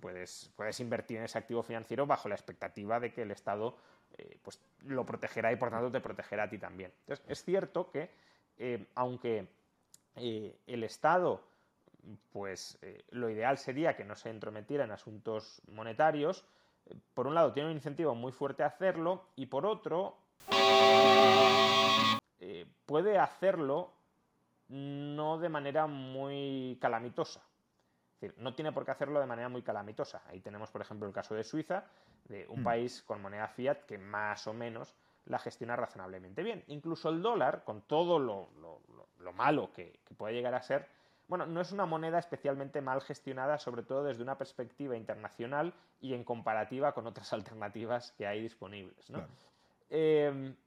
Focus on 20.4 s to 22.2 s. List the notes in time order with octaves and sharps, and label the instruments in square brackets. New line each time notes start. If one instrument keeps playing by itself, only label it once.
[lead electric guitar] A2 C#4 [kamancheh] G4 E5